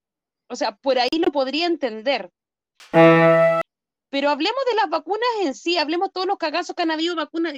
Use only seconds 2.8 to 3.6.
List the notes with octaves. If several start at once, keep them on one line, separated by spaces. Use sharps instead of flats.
E3 E5